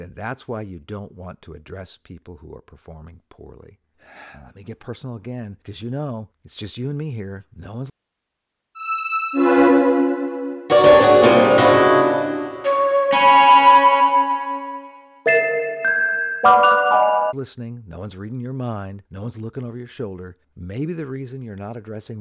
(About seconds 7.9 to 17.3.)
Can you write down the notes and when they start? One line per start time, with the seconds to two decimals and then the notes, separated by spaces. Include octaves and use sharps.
8.74 E6
9.32 C#4 F4 B4
10.70 F#4 A#4 C#5 D5
10.83 C4 D4 D#4 G4 A#4 C#5
11.00 D4 F#4 G#4
11.22 G#2 C3 G3 D#4 F4 G#4
11.58 D#2 C#3 D4 E4 F#4 D#5
12.65 C#5
13.13 C#4 B5
15.26 A#4 E5 A6 C7 E7
15.85 G6 G#6
16.43 B4 D5 F#5 B5 D6 F6
16.63 D6 F#6 F7
16.91 D#5 F#5 G#5 B5